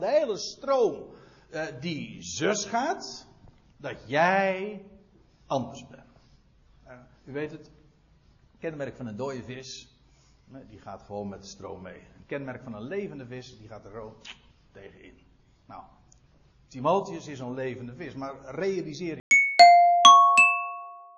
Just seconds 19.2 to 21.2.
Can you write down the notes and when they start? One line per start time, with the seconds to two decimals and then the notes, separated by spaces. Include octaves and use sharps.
19.31 C#7
19.59 F5
20.05 C#6
20.38 E7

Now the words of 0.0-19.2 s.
de hele stroom uh, die zus gaat, dat jij anders bent. u weet het, kenmerk van een dode vis, die gaat gewoon met de stroom mee. Een kenmerk van een levende vis, die gaat er gewoon tegenin. Nou, Timotheus is een levende vis, maar realiseer